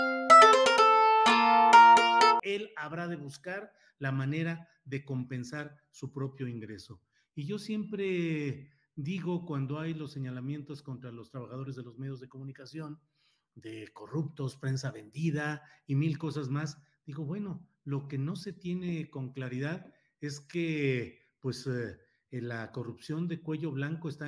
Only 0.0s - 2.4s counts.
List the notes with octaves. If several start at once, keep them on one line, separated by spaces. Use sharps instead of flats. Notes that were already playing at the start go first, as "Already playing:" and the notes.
Already playing: C4 F5
E5
A4
C5
A#4
A4
A#3 F4 A4
A#4
A#4
A4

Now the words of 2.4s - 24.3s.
él habrá de buscar la manera de compensar su propio ingreso. Y yo siempre digo cuando hay los señalamientos contra los trabajadores de los medios de comunicación, de corruptos, prensa vendida y mil cosas más, digo, bueno, lo que no se tiene con claridad es que, pues, eh, la corrupción de cuello blanco está